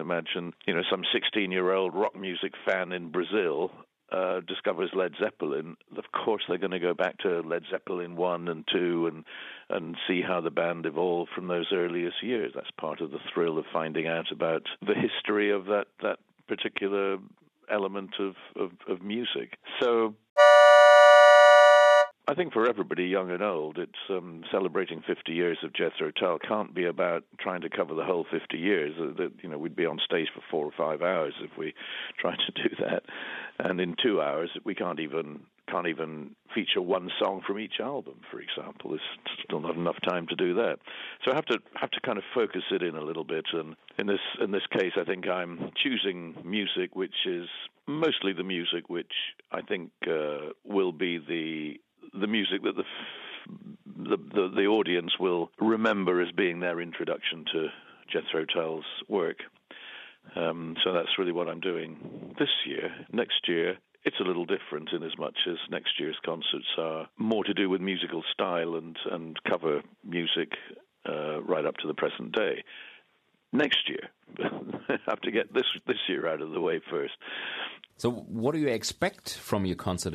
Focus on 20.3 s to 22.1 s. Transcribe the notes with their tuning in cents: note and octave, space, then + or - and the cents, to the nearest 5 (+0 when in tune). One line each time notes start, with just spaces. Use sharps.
D5 +0 F#5 -25 B5 -40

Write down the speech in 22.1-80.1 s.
I think for everybody, young and old, it's um, celebrating 50 years of Jethro Tull can't be about trying to cover the whole 50 years. Uh, that you know, we'd be on stage for four or five hours if we tried to do that, and in two hours we can't even can't even feature one song from each album, for example. There's still not enough time to do that. So I have to have to kind of focus it in a little bit. And in this in this case, I think I'm choosing music which is mostly the music which I think uh, will be the the music that the, the, the the audience will remember as being their introduction to Jethro Tull's work. Um, so that's really what I'm doing this year. Next year, it's a little different in as much as next year's concerts are more to do with musical style and, and cover music uh, right up to the present day. Next year, I have to get this this year out of the way first. So, what do you expect from your concert